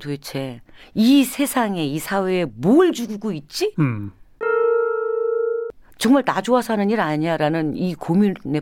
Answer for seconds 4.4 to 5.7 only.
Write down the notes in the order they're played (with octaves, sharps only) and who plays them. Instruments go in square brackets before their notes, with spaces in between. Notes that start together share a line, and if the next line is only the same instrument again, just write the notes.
[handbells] A4 A#4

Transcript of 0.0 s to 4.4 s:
도대체 이 세상에 이 사회에 뭘 주고 있지? 음.